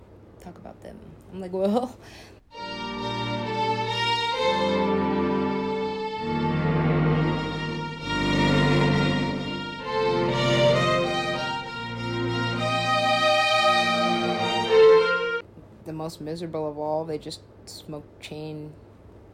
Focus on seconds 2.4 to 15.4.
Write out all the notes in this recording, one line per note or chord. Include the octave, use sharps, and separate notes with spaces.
A#1 A#2 G3 D4 A#4
A#4
A4
A#4
F2 D3 G3 A4 C5
A4
A4
G1 F2 D#3 A#3
A#4
G1 F2 D3 A#4
A#4
A#4
G1 F2 C3 F3 A#3 A4 C5
A#4 D5
C5 D#5
D#5 G5
A#4
A#1 A#2 F3 C4 A#4
A#4
A#4
D#5 G5
A2 F3 A#3
G5 A#5
A4 C5
A#4